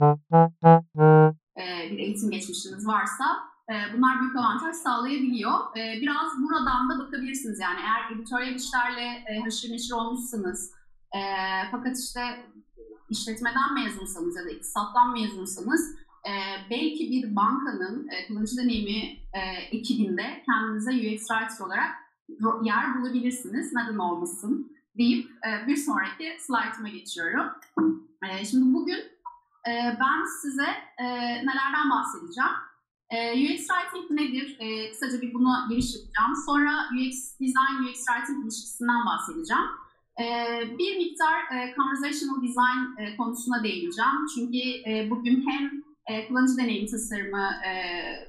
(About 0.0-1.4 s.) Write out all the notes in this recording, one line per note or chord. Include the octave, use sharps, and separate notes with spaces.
D3
E3
E3
D#3